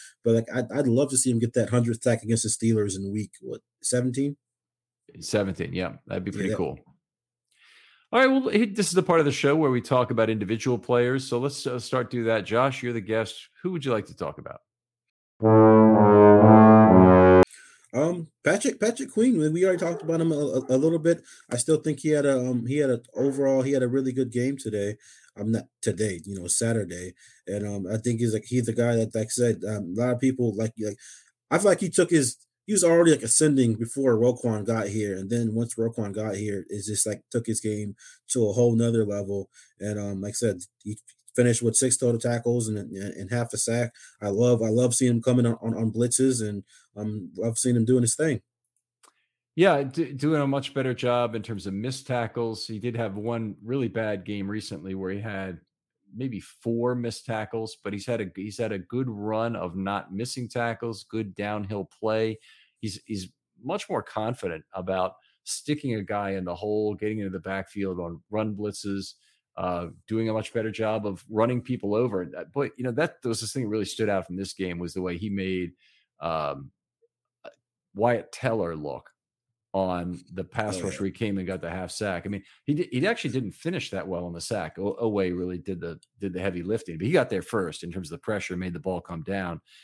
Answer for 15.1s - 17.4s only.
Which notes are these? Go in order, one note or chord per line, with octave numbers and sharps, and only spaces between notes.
A2
G#2
A2
F#2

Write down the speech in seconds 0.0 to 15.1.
But like I'd, I'd love to see him get that hundredth sack against the Steelers in week what seventeen. 17 yeah that'd be pretty yeah, cool all right. Well, this is the part of the show where we talk about individual players. So let's uh, start do that. Josh, you're the guest. Who would you like to talk about?